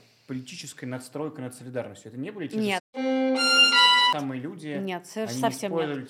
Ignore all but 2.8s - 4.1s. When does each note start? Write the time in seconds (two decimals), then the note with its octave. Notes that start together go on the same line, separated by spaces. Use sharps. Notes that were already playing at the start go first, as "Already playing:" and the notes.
2.96 C4
3.37 F6
3.74 B5